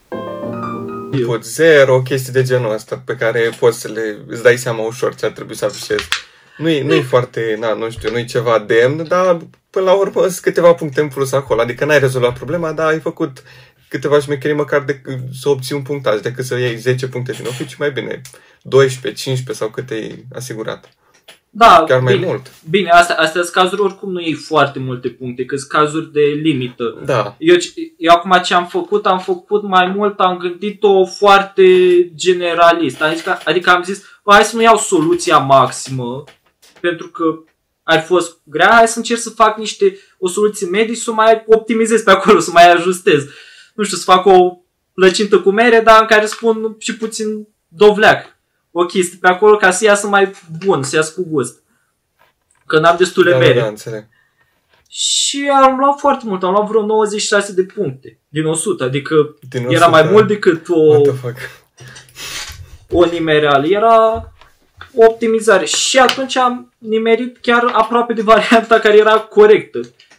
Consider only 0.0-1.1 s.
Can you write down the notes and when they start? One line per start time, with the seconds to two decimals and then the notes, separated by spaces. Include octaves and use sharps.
0.12 A2 F#3 A3 C5
0.27 D5
0.43 A#2 F#3 A#3 D5
0.53 D#6
0.63 D6
0.72 A2 G3 A#3
0.88 D#6